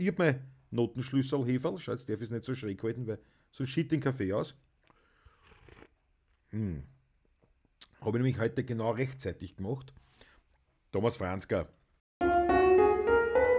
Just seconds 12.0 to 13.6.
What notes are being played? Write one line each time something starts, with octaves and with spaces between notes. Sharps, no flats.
F4
F#4
G#4
A#4
B4